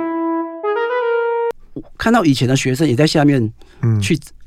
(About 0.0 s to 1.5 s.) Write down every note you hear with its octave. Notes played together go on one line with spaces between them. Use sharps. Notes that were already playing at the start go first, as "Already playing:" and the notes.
Already playing: E4
G#4
A#4
B4
A#4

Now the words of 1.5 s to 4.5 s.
看到以前的学生也在下面去、嗯、